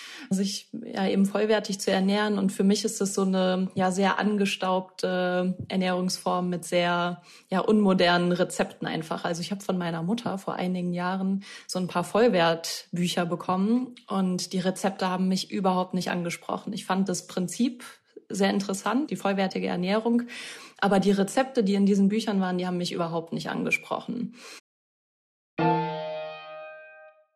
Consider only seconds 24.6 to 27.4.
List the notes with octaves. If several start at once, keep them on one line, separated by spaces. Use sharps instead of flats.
E3 A#4 D#5 F5 G5 A5